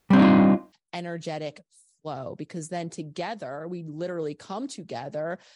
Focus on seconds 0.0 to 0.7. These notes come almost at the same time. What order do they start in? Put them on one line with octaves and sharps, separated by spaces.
G3 C4 D4 D#4 F4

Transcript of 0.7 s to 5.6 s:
energetic flow because then together we literally come together